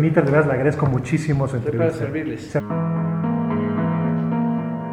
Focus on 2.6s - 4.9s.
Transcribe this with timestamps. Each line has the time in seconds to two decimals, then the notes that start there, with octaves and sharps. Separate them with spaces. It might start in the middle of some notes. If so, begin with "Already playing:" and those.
Already playing: G#2
2.70 E3
2.96 G#2
3.24 A#3
3.50 G#2
3.78 E3
4.04 A#2
4.32 A#3
4.58 A#2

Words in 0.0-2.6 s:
Mitter, de verdad le agradezco muchísimo su entrevista. Se